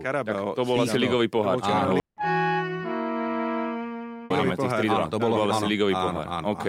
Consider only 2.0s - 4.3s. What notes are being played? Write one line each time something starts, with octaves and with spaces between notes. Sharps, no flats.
E3 F#4 G#5
A#3 E4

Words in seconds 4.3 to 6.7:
3-2. Áno, to bolo, bol asi áno, ligový áno, pohár. Áno, OK.